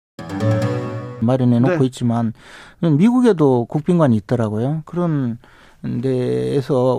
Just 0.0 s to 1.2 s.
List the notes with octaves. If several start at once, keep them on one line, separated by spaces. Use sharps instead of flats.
E2
G2
A2
F#2
B2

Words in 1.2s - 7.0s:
마련해 놓고 네. 있지만 미국에도 국빈관이 있더라고요. 그런 데에서